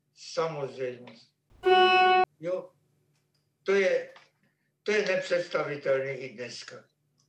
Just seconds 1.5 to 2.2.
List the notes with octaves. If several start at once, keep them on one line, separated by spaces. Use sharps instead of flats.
F#4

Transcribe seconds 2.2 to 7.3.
Jo? To je, to je nepředstavitelné i dneska.